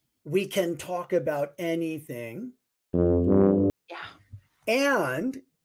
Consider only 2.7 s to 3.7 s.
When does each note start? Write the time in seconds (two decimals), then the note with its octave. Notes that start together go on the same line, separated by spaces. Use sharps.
2.93 F2
3.27 G2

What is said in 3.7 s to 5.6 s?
Yeah. and